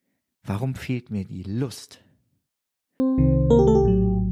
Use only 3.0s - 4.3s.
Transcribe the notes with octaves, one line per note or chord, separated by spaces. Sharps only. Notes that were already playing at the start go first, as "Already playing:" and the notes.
Already playing: C4 C5
C2 C3 D#3
A#3 A#4
G4
A3 A4
G4
A#1 A2 F#3